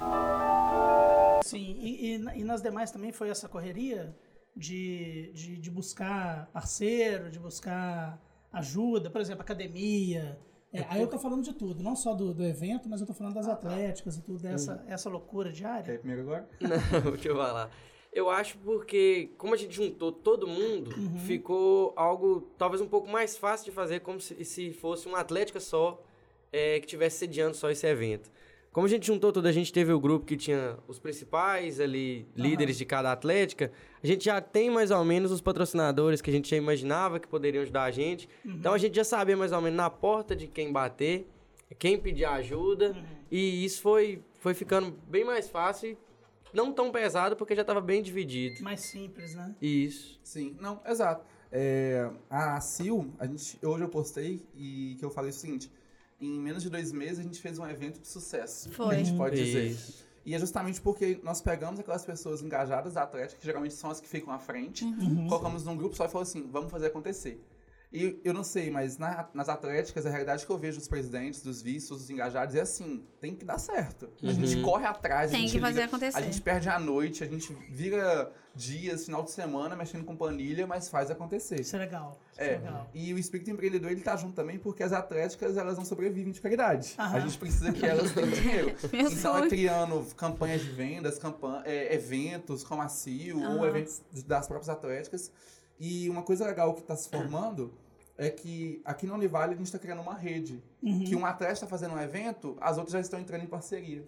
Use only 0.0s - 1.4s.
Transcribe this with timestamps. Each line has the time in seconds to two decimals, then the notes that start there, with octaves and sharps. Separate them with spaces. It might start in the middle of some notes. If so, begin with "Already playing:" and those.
Already playing: G#3 B3 E4
0.12 D5 E5
0.39 G5 A5
0.67 A3 D4 F4 G5 A5
0.88 G#5 A#5
1.09 G5 A5